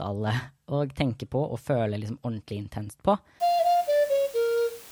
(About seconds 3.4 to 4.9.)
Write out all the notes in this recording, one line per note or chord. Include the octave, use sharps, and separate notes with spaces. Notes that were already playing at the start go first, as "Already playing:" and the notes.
F5
E5
F5
D5
C#5
A#4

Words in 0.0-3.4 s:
alle å tenke på og føle liksom ordentlig intenst på.